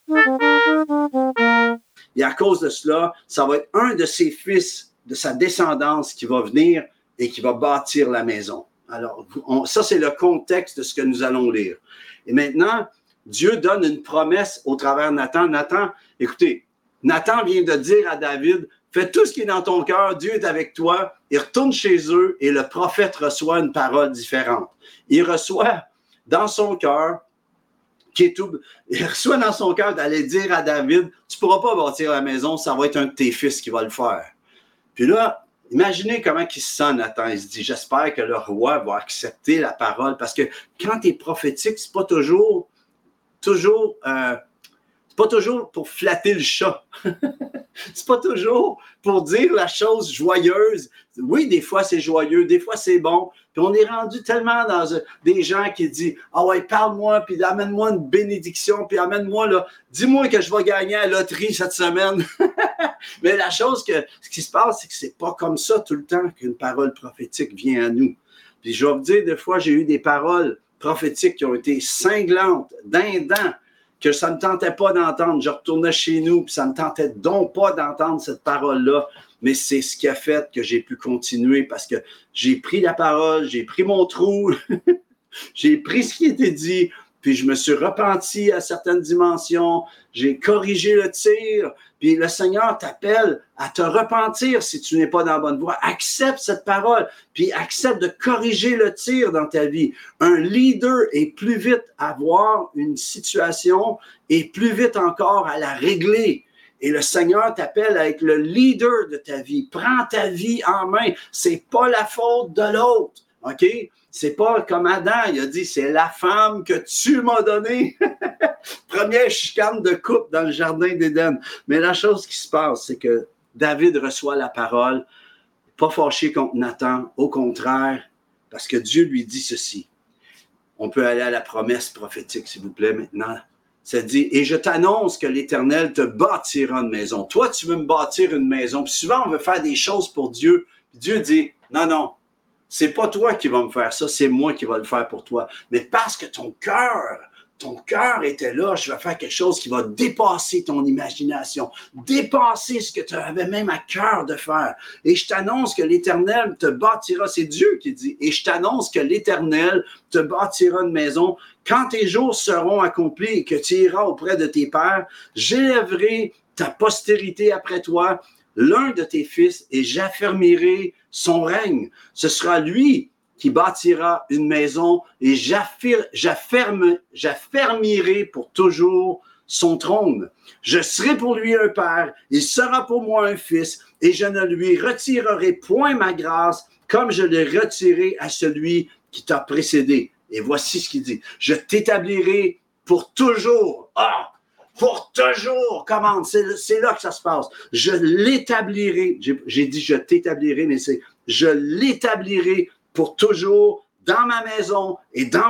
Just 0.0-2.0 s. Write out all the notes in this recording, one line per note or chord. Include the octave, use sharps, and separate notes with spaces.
D#4
A4
C4
D4 A#4
D#4
D4
C4
A#3 A#4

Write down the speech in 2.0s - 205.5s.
Et à cause de cela, ça va être un de ses fils, de sa descendance, qui va venir et qui va bâtir la maison. Alors, ça, c'est le contexte de ce que nous allons lire. Et maintenant, Dieu donne une promesse au travers de Nathan. Nathan, écoutez, Nathan vient de dire à David, fais tout ce qui est dans ton cœur, Dieu est avec toi. Il retourne chez eux et le prophète reçoit une parole différente. Il reçoit dans son cœur, il reçoit dans son cœur d'aller dire à David, tu ne pourras pas bâtir la maison, ça va être un de tes fils qui va le faire. Puis là, Imaginez comment il se sent, Nathan. Il se dit, j'espère que le roi va accepter la parole. Parce que quand tu es prophétique, c'est pas toujours, toujours, euh, c'est pas toujours pour flatter le chat. c'est pas toujours pour dire la chose joyeuse. Oui, des fois c'est joyeux, des fois c'est bon. Puis on est rendu tellement dans des gens qui disent Ah ouais, parle-moi, puis amène-moi une bénédiction, puis amène-moi là, dis-moi que je vais gagner à la loterie cette semaine. Mais la chose que ce qui se passe, c'est que c'est pas comme ça tout le temps qu'une parole prophétique vient à nous. Puis je vais vous dire, des fois, j'ai eu des paroles prophétiques qui ont été cinglantes, dindans, que ça ne me tentait pas d'entendre. Je retournais chez nous, puis ça ne me tentait donc pas d'entendre cette parole-là. Mais c'est ce qui a fait que j'ai pu continuer parce que j'ai pris la parole, j'ai pris mon trou, j'ai pris ce qui était dit, puis je me suis repenti à certaines dimensions, j'ai corrigé le tir, puis le Seigneur t'appelle à te repentir si tu n'es pas dans la bonne voie. Accepte cette parole, puis accepte de corriger le tir dans ta vie. Un leader est plus vite à voir une situation et plus vite encore à la régler. Et le Seigneur t'appelle à être le leader de ta vie. Prends ta vie en main. C'est pas la faute de l'autre. OK? C'est pas comme Adam, il a dit, c'est la femme que tu m'as donnée. Première chicane de coupe dans le jardin d'Éden. Mais la chose qui se passe, c'est que David reçoit la parole, pas fâché contre Nathan, au contraire, parce que Dieu lui dit ceci. On peut aller à la promesse prophétique, s'il vous plaît, maintenant. Ça dit, et je t'annonce que l'Éternel te bâtira une maison. Toi, tu veux me bâtir une maison. Puis souvent, on veut faire des choses pour Dieu. Dieu dit, non, non, c'est pas toi qui vas me faire ça, c'est moi qui va le faire pour toi. Mais parce que ton cœur, ton cœur était là, je vais faire quelque chose qui va dépasser ton imagination, dépasser ce que tu avais même à cœur de faire. Et je t'annonce que l'Éternel te bâtira, c'est Dieu qui dit, et je t'annonce que l'Éternel te bâtira une maison. Quand tes jours seront accomplis et que tu iras auprès de tes pères, j'élèverai ta postérité après toi l'un de tes fils et j'affermirai son règne. Ce sera lui qui bâtira une maison et j'affermirai pour toujours son trône. Je serai pour lui un père, il sera pour moi un fils, et je ne lui retirerai point ma grâce comme je l'ai retiré à celui qui t'a précédé. Et voici ce qu'il dit. Je t'établirai pour toujours. Ah! Toujours, commande. C'est là que ça se passe. Je l'établirai. J'ai dit je t'établirai, mais c'est je l'établirai pour toujours dans ma maison et dans